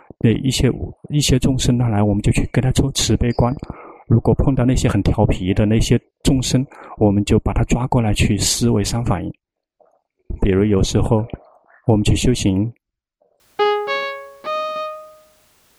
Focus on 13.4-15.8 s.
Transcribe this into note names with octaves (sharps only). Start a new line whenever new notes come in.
G#4
C#5
D#5